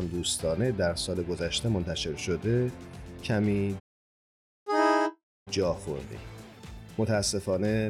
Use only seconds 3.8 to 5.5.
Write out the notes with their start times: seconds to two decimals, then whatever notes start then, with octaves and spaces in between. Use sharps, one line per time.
4.68 G#4
4.73 D#4
4.77 E4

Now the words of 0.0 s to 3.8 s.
دوستانه در سال گذشته منتشر شده کمی